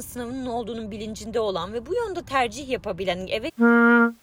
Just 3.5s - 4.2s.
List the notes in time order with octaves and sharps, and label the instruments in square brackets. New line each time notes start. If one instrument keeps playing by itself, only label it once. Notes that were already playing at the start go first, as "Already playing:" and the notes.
[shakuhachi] A#3